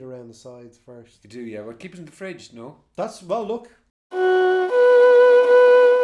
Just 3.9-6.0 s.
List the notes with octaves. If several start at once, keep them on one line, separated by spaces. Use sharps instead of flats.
F#4
B4
B4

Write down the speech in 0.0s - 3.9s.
around the sides first. You do, yeah. Well, keep it in the fridge. No, That's well, look.